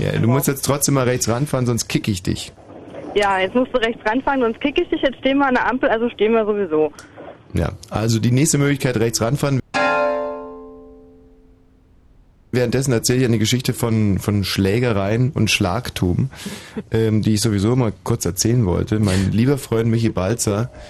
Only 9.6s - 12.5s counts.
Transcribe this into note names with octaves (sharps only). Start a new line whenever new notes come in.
C4 A4 D5 F5 G#5 A#5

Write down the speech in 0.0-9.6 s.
ja, du musst jetzt trotzdem mal rechts ranfahren, sonst kick ich dich. Ja, jetzt musst du rechts ranfahren, sonst kick ich dich. Jetzt stehen wir an der Ampel, also stehen wir sowieso. Ja, also die nächste Möglichkeit rechts ranfahren.